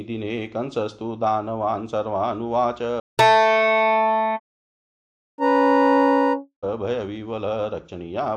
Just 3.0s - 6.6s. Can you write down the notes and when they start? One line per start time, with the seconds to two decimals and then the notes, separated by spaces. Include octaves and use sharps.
3.19 A3
5.41 C#4 B4 A#5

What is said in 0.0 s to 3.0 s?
दिने कंसस्तु दानवान् सर्वानुवाच